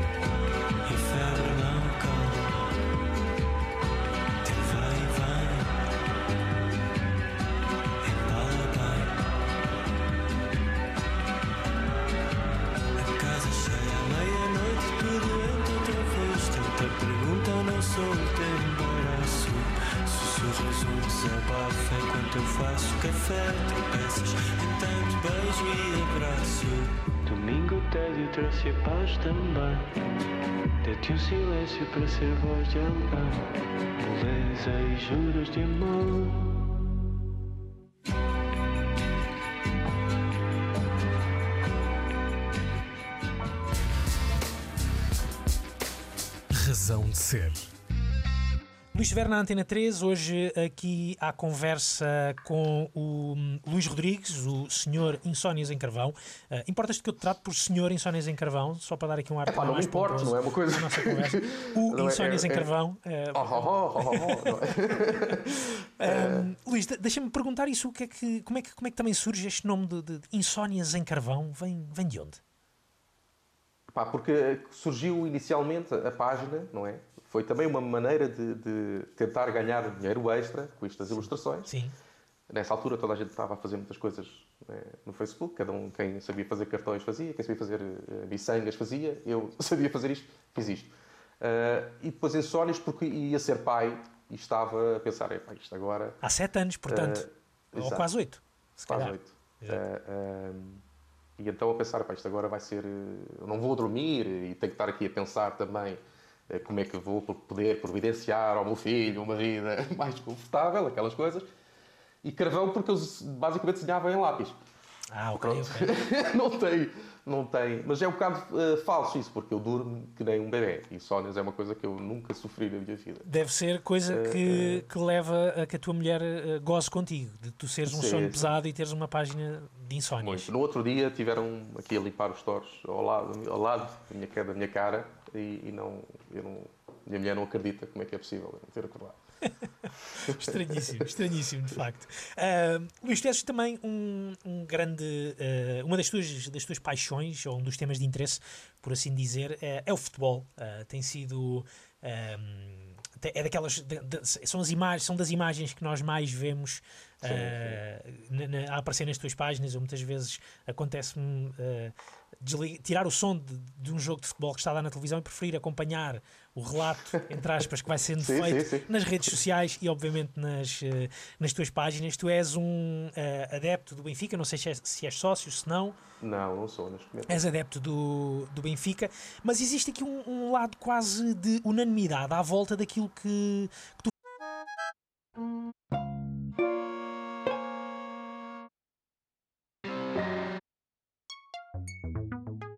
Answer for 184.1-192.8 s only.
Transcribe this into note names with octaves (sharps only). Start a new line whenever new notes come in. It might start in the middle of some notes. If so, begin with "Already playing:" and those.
B4
D#4 G#5
G#5
E5 G#5 G6
A#3
C#2 F5
A#3 F4 C#5 D5
C5 G#5
G3 C4
F#2 F#3 G4 D#5 A#6
C#6
F5
F#2
C#7
E2
A2
B3
A2
G#4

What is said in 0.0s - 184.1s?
e febre enquanto eu faço café. Tropeças em tanto beijo e abraço. Domingo o tédio trouxe a paz também. Dê-te um silêncio para ser voz de alguém. Beleza e juros de amor. Razão de ser. Luís estiver na Antena 3, hoje aqui há conversa com o hum, Luís Rodrigues, o senhor Insónias em Carvão. Uh, Importas-te que eu te trato por senhor Insónias em Carvão, só para dar aqui um ar não me mais importo, pomposo não é uma coisa- à nossa conversa. O Não é- Insónias é- em é- Carvão. uh, Oh, oh, oh, oh, oh, não é? hum, Luís, de- deixa-me perguntar isso, o que é que, como, é que, como é que também surge este nome de, de- de Insónias em Carvão? Vem, vem de onde? Pá, porque surgiu inicialmente a página, não é? Foi também uma maneira de, de tentar ganhar dinheiro extra com isto das ilustrações. Sim. Nessa altura toda a gente estava a fazer muitas coisas né, no Facebook, cada um quem sabia fazer cartões fazia, quem sabia fazer uh, miçangas fazia, eu sabia fazer isto, fiz isto. Uh, e depois insónias porque ia ser pai e estava a pensar, "Epá, isto agora Há sete anos, portanto. Uh, ou exato. quase oito. Se faz calhar. oito. E então a pensar, "Epá, isto agora vai ser, não vou dormir e tenho que estar aqui a pensar também como é que vou poder providenciar ao meu filho uma vida mais confortável, aquelas coisas. E carvão porque eu basicamente desenhava em lápis. Ah, ok, Pronto. ok. não tem, não tem. Mas é um bocado eh, falso isso, porque eu durmo que nem um bebê. E sónias é uma coisa que eu nunca sofri na minha vida. Deve ser coisa Eh, que, que leva a que a tua mulher goze contigo, de tu seres um Sim, sono sim. pesado e teres uma página de insónias. Muito. No outro dia tiveram aqui a limpar os torres ao lado, ao lado da, minha, da minha cara e, e não, eu não, minha mulher não acredita como é que é possível eu não ter acordado. Estranhíssimo, estranhíssimo, de facto. Uh, Luís, tu és também um, um grande. uh, uma das tuas, das tuas paixões, ou um dos temas de interesse, por assim dizer, é, é o futebol. Uh, tem sido. é daquelas. de- de- são, as imagens, são das imagens que nós mais vemos uh, na- na- a aparecer nas tuas páginas. Ou muitas vezes acontece-me uh, tirar o som de, de um jogo de futebol que está lá na televisão e preferir acompanhar o relato, entre aspas, que vai sendo Sim, feito sim, sim. nas redes sociais e, obviamente, nas, eh, nas tuas páginas. Tu és um eh, adepto do Benfica, não sei se és, se és sócio, se não, Não, não sou neste momento. és adepto do, do Benfica, mas existe aqui um, um lado quase de unanimidade à volta daquilo que, que tu